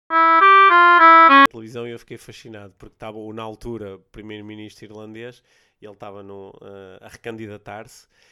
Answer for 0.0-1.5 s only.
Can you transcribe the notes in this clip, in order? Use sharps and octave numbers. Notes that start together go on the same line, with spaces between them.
E4
G4
F4
E4
C#4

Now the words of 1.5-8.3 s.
televisão e eu fiquei fascinado porque estava na altura primeiro-ministro irlandês ele estava no, uh, a recandidatar-se